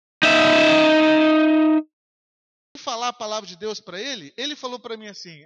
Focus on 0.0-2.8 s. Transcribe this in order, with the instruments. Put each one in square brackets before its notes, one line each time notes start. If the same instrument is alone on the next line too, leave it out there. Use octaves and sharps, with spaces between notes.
[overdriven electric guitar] D#4 E5